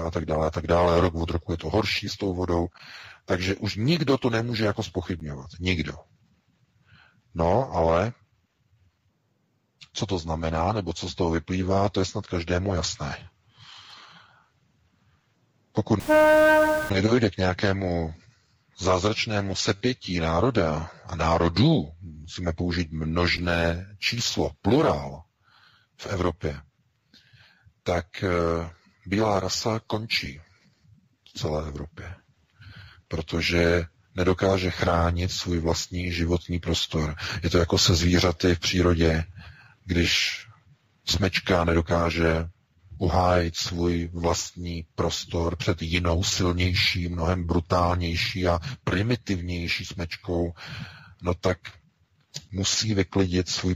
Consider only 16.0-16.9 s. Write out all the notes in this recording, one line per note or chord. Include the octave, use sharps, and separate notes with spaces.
D#4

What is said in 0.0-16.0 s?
a tak dále a tak dále. Rok od roku je to horší s tou vodou. Takže už nikdo to nemůže jako spochybňovat. Nikdo. No, ale co to znamená, nebo co z toho vyplývá, to je snad každému jasné. Pokud